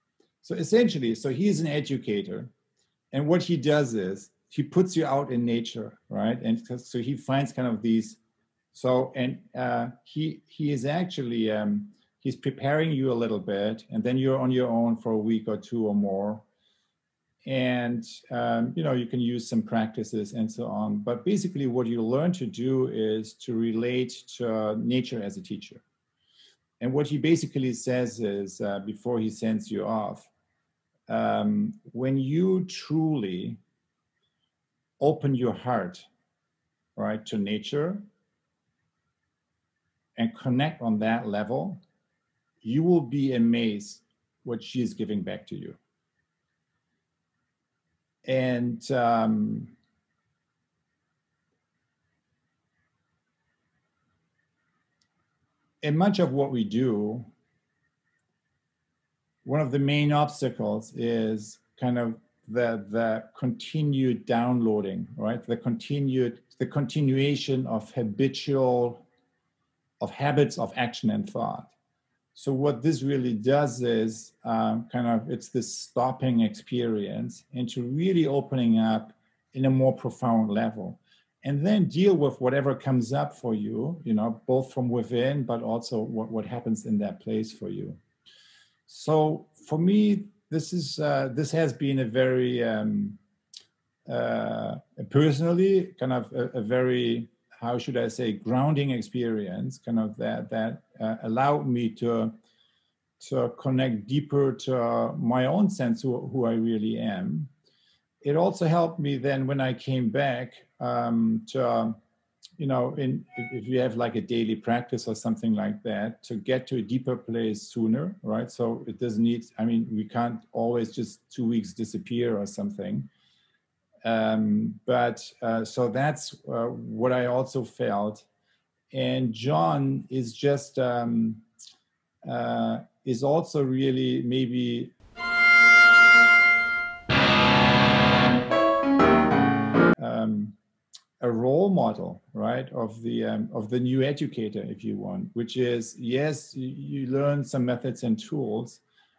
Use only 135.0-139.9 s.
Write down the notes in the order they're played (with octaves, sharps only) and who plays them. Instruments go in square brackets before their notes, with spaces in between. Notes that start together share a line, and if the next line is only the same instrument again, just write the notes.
[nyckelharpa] F5 C6
[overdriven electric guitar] C#2 B2
[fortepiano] E4 C#5 E5
C#4
D#2 D#3 F#3 G3 E5 E6
A2 C#3 F#5
D3 F3 G#3 A#3 D#4